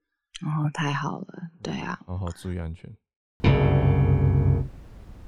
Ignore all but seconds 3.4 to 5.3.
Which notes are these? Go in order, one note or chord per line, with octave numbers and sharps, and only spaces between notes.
F#1 C2 G2 C#3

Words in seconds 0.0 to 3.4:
哦，太好了，对啊，好好注意安全。